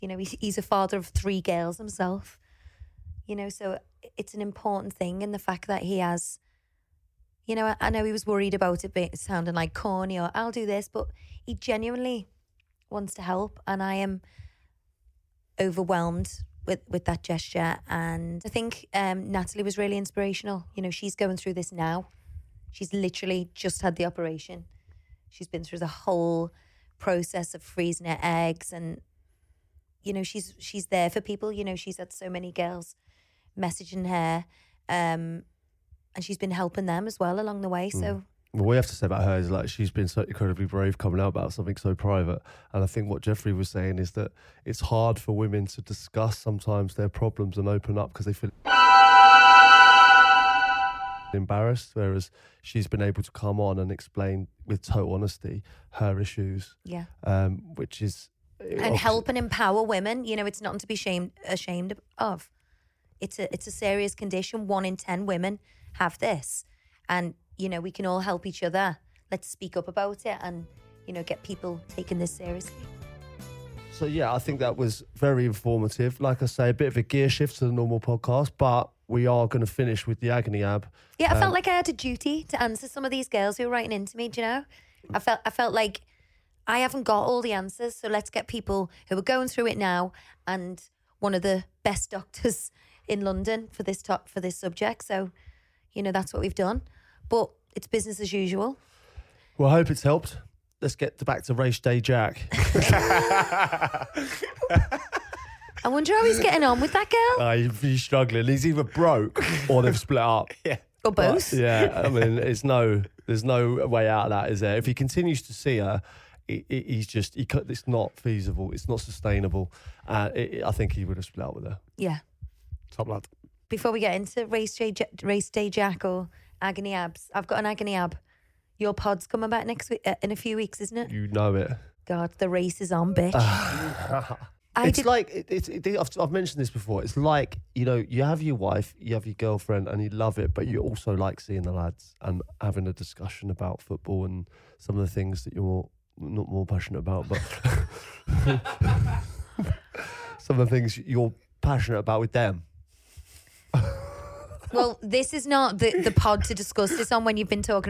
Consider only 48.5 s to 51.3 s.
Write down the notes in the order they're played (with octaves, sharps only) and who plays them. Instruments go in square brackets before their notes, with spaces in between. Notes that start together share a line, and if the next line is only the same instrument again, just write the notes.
[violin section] G5 B5 E6 F#6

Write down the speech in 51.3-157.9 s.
embarrassed. Whereas she's been able to come on and explain with total honesty her issues, yeah um, which is and help and empower women. You know, it's nothing to be shamed ashamed of. It's a it's a serious condition. One in ten women have this, and you know we can all help each other. Let's speak up about it, and you know get people taking this seriously. So yeah, I think that was very informative. Like I say, a bit of a gear shift to the normal podcast, but we are going to finish with the agony ab. Yeah, I Um, felt like I had a duty to answer some of these girls who were writing into me. Do you know? I felt I felt like I haven't got all the answers, so let's get people who are going through it now and one of the best doctors in London for this top for this subject. So, you know, that's what we've done. But it's business as usual. Well, I hope it's helped. Let's get to back to race day Jack. I wonder how he's getting on with that girl Uh, he's, he's struggling. He's either broke or they've split up. Yeah. or both. Yeah, I mean, it's no, there's no way out of that, is there? If he continues to see her, he, he- he's just, he, cut- it's not feasible. It's not sustainable. Uh, it, I think he would have split up with her. Yeah. Top lad. Before we get into race day, race day Jack or agony abs, I've got an agony ab. Your pod's coming back next week uh, in a few weeks, isn't it? You know it. God, the race is on, bitch. I it's did, like it, it's. It, I've, I've mentioned this before. It's like you know, you have your wife, you have your girlfriend, and you love it, but you also like seeing the lads and having a discussion about football and some of the things that you're more, not more passionate about, but some of the things you're passionate about with them. Well, this is not the, the pod to discuss this on when you've been talking